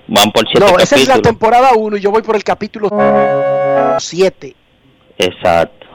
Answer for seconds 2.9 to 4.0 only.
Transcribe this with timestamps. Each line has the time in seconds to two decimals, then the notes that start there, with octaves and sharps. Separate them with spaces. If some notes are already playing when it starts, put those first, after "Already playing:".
Already playing: G#3
2.98 C#3 C#5 F#5
3.14 C#3 C#5 F#5
3.29 C#3
3.45 C#3
3.60 C#3
3.76 B3 E5 G#5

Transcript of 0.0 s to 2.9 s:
Van por siete No, esa es la temporada 1 y yo voy por el capítulo